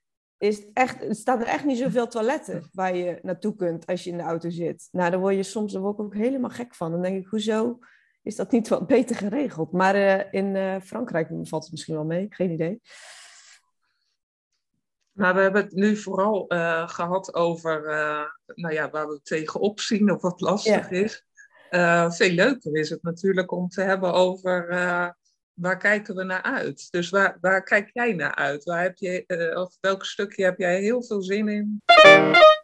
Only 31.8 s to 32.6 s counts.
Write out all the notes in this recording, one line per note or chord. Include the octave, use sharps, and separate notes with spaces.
F5
D#5
C3 D#3 G3 D5
F5
D#5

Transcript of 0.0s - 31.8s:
is echt, er staan er echt niet zoveel toiletten waar je naartoe kunt als je in de auto zit. Nou, daar word je soms daar word ik ook helemaal gek van. Dan denk ik, hoezo is dat niet wat beter geregeld. Maar uh, in uh, Frankrijk valt het misschien wel mee, geen idee. Maar we hebben het nu vooral uh, gehad over nou ja, waar we tegenop zien of wat lastig ja. is. veel leuker is het natuurlijk om te hebben over waar kijken we naar uit. Dus waar, waar kijk jij naar uit? Waar heb je, of welk stukje heb jij heel veel zin in?